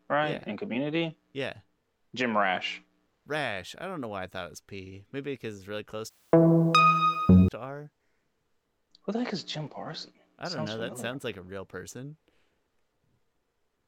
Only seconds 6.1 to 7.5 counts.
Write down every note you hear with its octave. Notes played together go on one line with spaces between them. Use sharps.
E3
D#6
F#2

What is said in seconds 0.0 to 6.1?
Right Yeah. in Community? yeah, Jim Rash. Rash. I don't know why I thought it was P. Maybe because it's really close